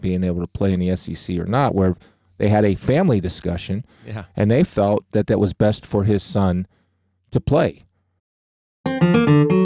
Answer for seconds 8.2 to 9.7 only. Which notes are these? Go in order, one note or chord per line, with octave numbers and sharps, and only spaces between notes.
C4
F3
A#3
D3
F#3